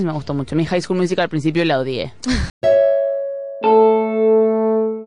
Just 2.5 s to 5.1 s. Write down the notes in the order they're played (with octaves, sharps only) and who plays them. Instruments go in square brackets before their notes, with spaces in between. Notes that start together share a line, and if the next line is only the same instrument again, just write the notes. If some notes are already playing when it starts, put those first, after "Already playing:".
[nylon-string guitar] C#5 E5
[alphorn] A3 [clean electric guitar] A4